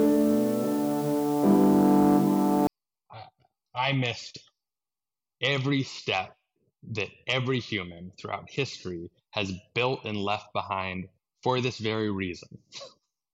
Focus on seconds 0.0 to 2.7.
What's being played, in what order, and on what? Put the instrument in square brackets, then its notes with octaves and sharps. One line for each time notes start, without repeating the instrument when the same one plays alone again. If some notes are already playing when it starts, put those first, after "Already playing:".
Already playing: [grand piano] A3 D4 A4
[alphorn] B2
D3
D3
[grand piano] G3 B3 E4 G4
[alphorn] D3